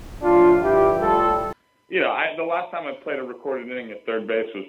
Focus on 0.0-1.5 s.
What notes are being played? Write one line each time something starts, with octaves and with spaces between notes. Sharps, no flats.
A2 F3 D4 F4
G2 D3 F3 E4 G4
A2 G3 F4 A4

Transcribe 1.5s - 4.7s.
you know, I, the last time I played a recorded inning at third base was